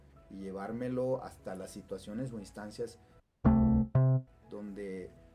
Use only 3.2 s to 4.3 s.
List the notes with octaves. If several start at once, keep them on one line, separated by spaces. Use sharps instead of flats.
D1 C2 A3
C3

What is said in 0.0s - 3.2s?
y llevármelo hasta las situaciones o instancias